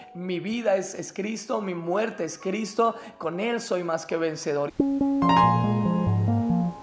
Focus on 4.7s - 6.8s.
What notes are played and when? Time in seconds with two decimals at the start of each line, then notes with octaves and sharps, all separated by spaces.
4.79 C#4
5.01 C#4
5.22 F3 C6
5.29 A#5
5.36 G#5 C6
5.43 A#2
5.64 G#3
5.85 F3
6.07 G#2
6.28 A#3
6.50 F3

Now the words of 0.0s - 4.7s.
Mi vida es, es Cristo, mi muerte es Cristo con Él soy más que vencedor.